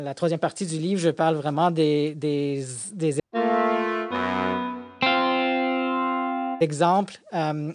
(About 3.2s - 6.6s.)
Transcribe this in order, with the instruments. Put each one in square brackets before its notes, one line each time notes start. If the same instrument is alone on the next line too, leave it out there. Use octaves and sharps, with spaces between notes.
[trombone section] A3 F4 [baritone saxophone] A#3
[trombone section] F#2 [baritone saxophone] B3
[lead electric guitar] C4 F4